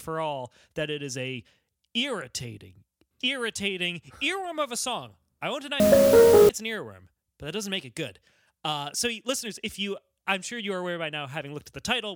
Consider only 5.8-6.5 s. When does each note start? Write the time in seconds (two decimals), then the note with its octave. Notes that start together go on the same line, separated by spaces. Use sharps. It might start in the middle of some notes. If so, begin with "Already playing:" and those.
Already playing: F2 G#3 D#5
5.92 C#5
6.13 A#4
6.33 G#4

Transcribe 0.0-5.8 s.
for all that it is a irritating, irritating earworm of a song. I won't deny